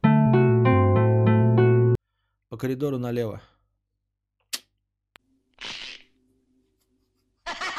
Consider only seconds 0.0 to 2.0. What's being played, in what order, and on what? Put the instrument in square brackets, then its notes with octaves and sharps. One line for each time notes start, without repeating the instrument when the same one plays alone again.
[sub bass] D3 [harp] A3
[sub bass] C3
[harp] F#4
[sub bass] A#2
[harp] C4
[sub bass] G2
[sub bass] A2 [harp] A3
[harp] A3
[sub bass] A#2
[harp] F#4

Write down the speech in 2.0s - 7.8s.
По коридору налево.